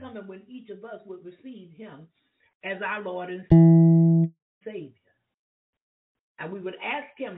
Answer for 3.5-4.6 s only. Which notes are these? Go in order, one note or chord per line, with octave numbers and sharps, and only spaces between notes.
E3